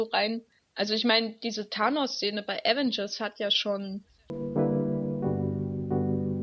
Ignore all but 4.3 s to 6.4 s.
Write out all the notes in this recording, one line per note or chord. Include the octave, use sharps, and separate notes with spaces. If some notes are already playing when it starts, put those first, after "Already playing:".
Already playing: D3 G3 A#3 E4 B4
D3 G3 A#3 E4 B4
G2 D3 G3 B3 F#4
G2 D3 G3 B3 F#4